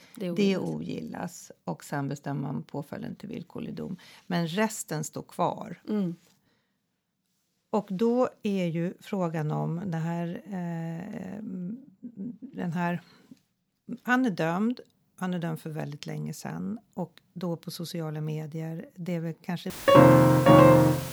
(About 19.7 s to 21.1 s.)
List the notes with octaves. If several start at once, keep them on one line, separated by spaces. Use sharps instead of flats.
C#5
F2 C3 D#3 A#3 C5
F2 C3 D#3 A#3 C#5
C5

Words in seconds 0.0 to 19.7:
Det, det ogillas. Och sen bestämmer man påföljden till villkorlig dom. Men resten står kvar. Mm. Och då är ju frågan om det här... Eh, den här han är dömd han är dömd för väldigt länge sedan och då på sociala medier, det väl kanske